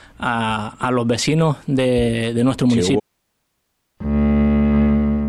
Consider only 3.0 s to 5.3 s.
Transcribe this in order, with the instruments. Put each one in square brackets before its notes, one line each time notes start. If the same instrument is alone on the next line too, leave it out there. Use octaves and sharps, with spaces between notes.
[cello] D2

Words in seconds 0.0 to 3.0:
a, los vecinos de, nuestro municipio.